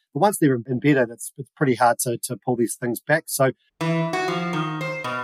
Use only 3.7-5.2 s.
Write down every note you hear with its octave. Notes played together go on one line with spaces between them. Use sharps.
E3
F#4
F3
D#3
C5
B2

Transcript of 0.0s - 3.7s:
But once they're embedded, it's, it's pretty hard to, to pull these things back. So